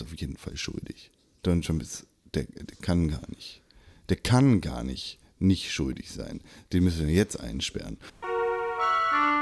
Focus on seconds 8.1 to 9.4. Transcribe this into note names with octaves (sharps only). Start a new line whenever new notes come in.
F#4 A#4
E5 C#6 F6 F#6
D4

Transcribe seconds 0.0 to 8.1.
auf jeden Fall schuldig. Donald Trump ist, der, der kann gar nicht. Der kann gar nicht nicht schuldig sein. Den müssen wir jetzt einsperren